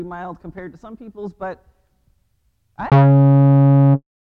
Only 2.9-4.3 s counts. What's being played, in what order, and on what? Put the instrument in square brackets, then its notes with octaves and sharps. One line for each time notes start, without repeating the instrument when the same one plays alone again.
[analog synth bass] C#3